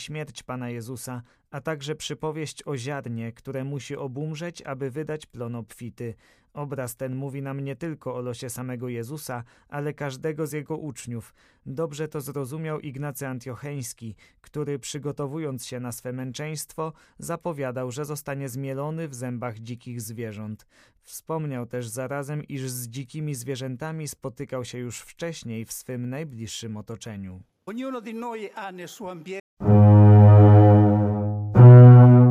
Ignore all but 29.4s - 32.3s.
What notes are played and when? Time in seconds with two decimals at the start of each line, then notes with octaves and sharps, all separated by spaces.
29.64 G#2
31.57 B2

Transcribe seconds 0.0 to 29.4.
śmierć Pana Jezusa, a także przypowieść o ziarnie, które musi obumrzeć, aby wydać plon obfity. Obraz ten mówi nam nie tylko o losie samego Jezusa, ale każdego z jego uczniów. Dobrze to zrozumiał Ignacy Antiocheński, który przygotowując się na swe męczeństwo, zapowiadał, że zostanie zmielony w zębach dzikich zwierząt. Wspomniał też zarazem, iż z dzikimi zwierzętami spotykał się już wcześniej w swym najbliższym otoczeniu.